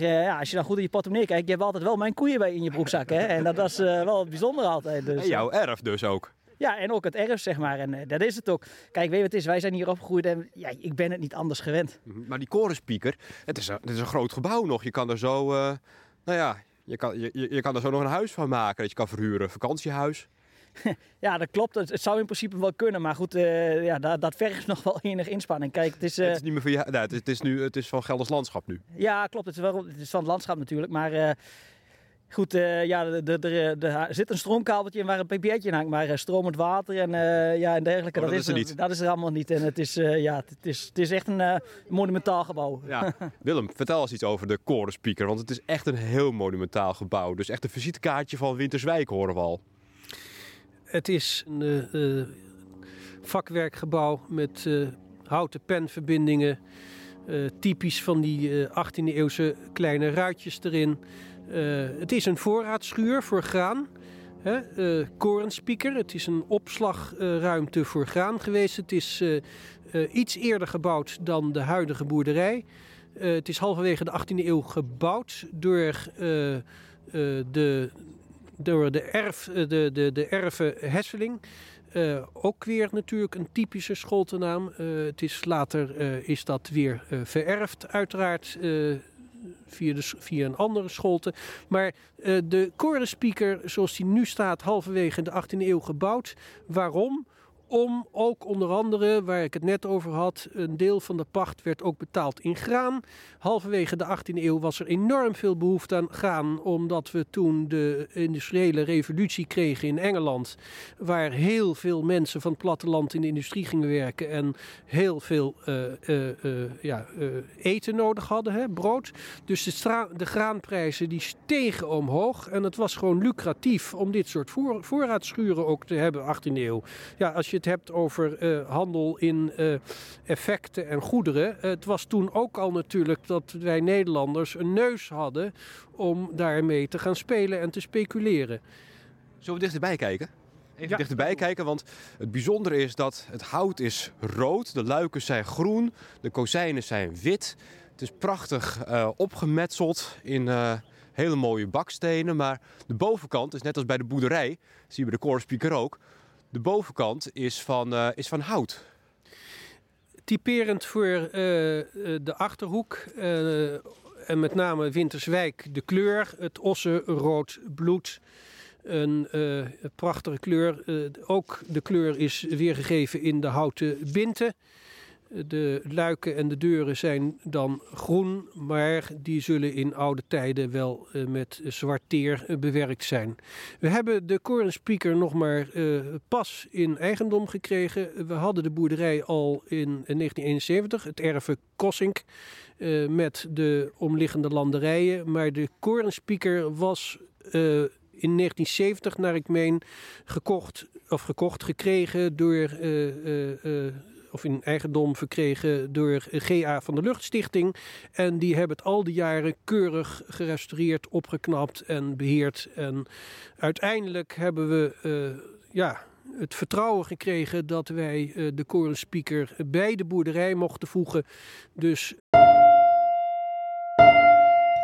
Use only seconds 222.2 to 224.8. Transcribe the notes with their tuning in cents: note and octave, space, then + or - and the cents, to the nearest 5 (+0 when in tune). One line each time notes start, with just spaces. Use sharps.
F5 -15
F5 -20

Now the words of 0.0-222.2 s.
ja, als je dan goed in je portemonnee kijkt, je hebt altijd wel mijn koeien bij in je broekzak. Hè? En dat was uh, wel bijzonder altijd. Dus, en jouw erf dus ook. Ja, en ook het erf, zeg maar. En uh, dat is het ook. Kijk, weet je wat het is? Wij zijn hier opgegroeid en ja, ik ben het niet anders gewend. Mhm. Maar die korenspieker, het is een, het is een groot gebouw nog. Je kan er zo, uh, nou ja, je kan, je, je kan er zo nog een huis van maken dat je kan verhuren. Vakantiehuis. ja, dat klopt. Het, zou in principe wel kunnen. Maar goed, uh, ja, dat, dat vergt nog wel enig inspanning. Kijk, het is, uh... het is niet meer van, ja, nee, het, is, het, is nu, het is van Gelders Landschap nu. Ja, klopt. Het is, wel, het is van het landschap natuurlijk. Maar uh, goed, ja, er zit een stroomkabeltje in waar een pp'tje in hangt. Maar stromend water en, ja, en dergelijke, oh, dat, is er niet. dat is er allemaal niet. En het is, ja, het is, het is echt een monumentaal gebouw. Ja. Willem, vertel eens iets over de korenspeaker. Want het is echt een heel monumentaal gebouw. Dus echt een visitekaartje van Winterswijk horen we al. Het is een uh, vakwerkgebouw met uh, houten penverbindingen. Typisch van die 18e eeuwse kleine ruitjes erin. het is een voorraadschuur voor graan. Hè? korenspieker. Het is een opslagruimte voor graan geweest. Het is iets eerder gebouwd dan de huidige boerderij. het is halverwege de 18e eeuw gebouwd door de door de, erf, eh, de, de, de erven Hesseling. Uh, ook weer natuurlijk een typische scholtenaam. Uh, het is later is dat weer vererfd, uiteraard via, de, via een andere scholte. Maar de korenspieker, zoals die nu staat, halverwege de 18e eeuw gebouwd. Waarom? Om ook onder andere, waar ik het net over had, een deel van de pacht werd ook betaald in graan. Halverwege de 18e eeuw was er enorm veel behoefte aan graan, omdat we toen de industriële revolutie kregen in Engeland, waar heel veel mensen van het platteland in de industrie gingen werken en heel veel uh, uh, uh, ja, eten nodig hadden, hè, brood. Dus de, de, graanprijzen die stegen omhoog en het was gewoon lucratief om dit soort voor voorraadschuren ook te hebben, 18e eeuw. Ja, als je het hebt over uh, handel in uh, effecten en goederen. het was toen ook al natuurlijk dat wij Nederlanders een neus hadden om daarmee te gaan spelen en te speculeren. Zullen we dichterbij kijken? Even ja. dichterbij kijken, want het bijzondere is dat het hout is rood, de luiken zijn groen, de kozijnen zijn wit. Het is prachtig uh, opgemetseld in uh, hele mooie bakstenen, maar de bovenkant is net als bij de boerderij, zie je bij de koorspieker ook, de bovenkant is van, uh, is van hout. Typerend voor uh, de achterhoek en met name Winterswijk de kleur, het ossenrood bloed. Een prachtige kleur. ook de kleur is weergegeven in de houten binten. De luiken en de deuren zijn dan groen, maar die zullen in oude tijden wel uh, met zwart teer uh, bewerkt zijn. We hebben de korenspeaker nog maar uh, pas in eigendom gekregen. We hadden de boerderij al in 1971, het erven Kossink, met de omliggende landerijen. Maar de korenspeaker was in 1970, naar ik meen, gekocht of gekocht gekregen door of in eigendom verkregen door GA van de Luchtstichting. En die hebben het al die jaren keurig gerestaureerd, opgeknapt en beheerd. En uiteindelijk hebben we uh, ja, het vertrouwen gekregen dat wij uh, de korenspeaker bij de boerderij mochten voegen. Dus